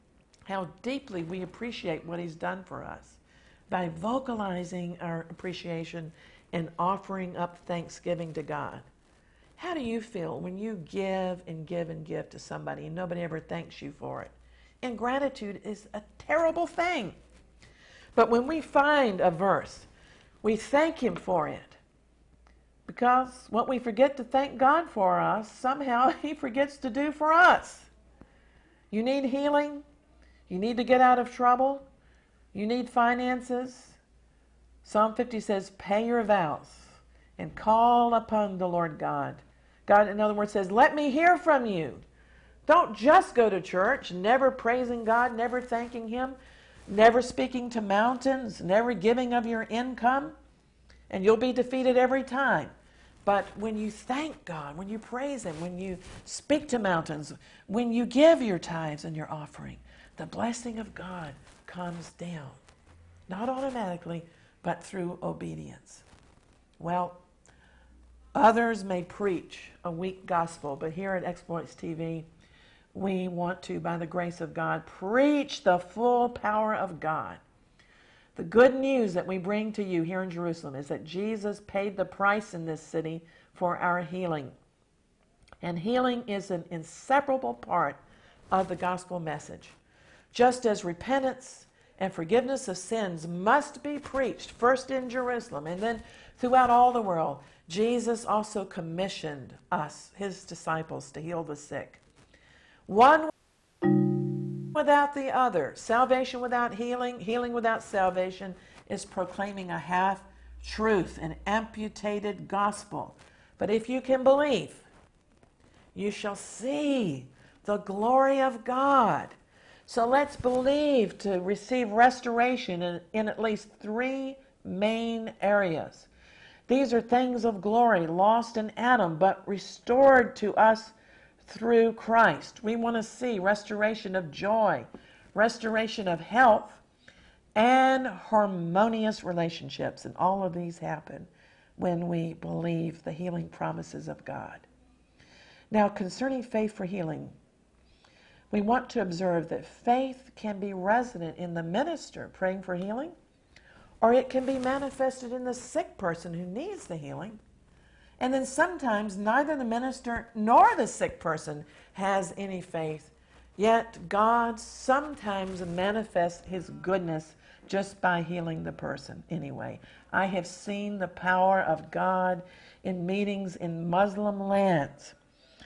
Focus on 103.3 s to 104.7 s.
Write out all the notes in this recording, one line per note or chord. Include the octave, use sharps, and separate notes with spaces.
C#3 G3 D#4 F4